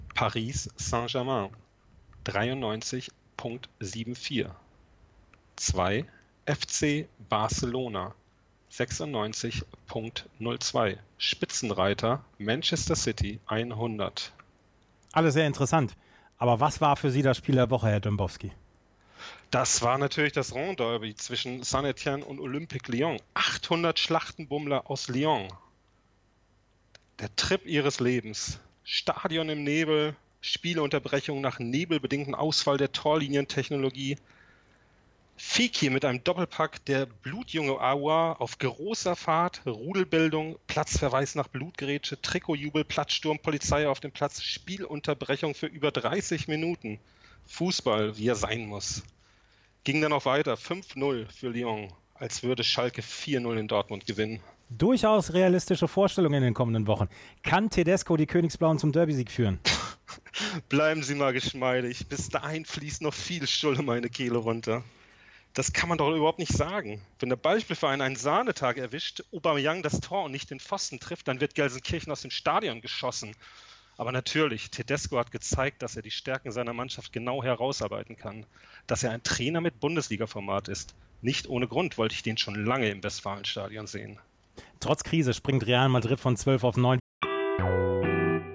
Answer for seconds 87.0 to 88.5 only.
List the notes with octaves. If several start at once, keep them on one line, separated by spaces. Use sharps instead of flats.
E4 G4 D6
F#2 B4
E3 B3 G4